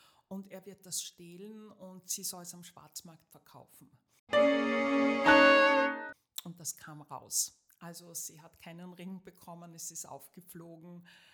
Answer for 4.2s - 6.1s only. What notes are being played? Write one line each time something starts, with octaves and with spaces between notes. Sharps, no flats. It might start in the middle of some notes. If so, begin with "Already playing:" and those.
A#3 C#4 G#4 D5
D#4 C#5 A5 F#6